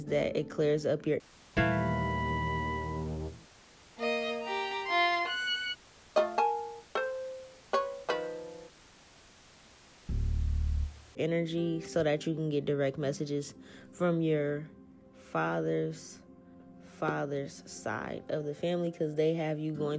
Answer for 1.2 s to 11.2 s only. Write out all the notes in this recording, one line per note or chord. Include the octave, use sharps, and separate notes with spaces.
D#2 A#2 E3 G3 A3 F5 B5
A#3 D#5
G4 A#5
F4 C6
F#6 C#7
A3 F4 D#5
A#4 G#5 A5
A4 C5
B4 C#5
D#3 F3 B4
D1